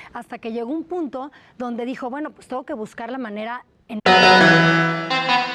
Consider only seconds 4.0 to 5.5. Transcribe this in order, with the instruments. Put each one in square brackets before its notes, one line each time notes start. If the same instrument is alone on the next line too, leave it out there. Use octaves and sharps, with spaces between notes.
[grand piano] F#3 [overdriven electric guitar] B3
[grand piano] F#3
E3
[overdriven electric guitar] C4
B3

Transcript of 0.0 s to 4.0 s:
hasta que llegó un punto donde dijo, bueno, pues tengo que buscar la manera en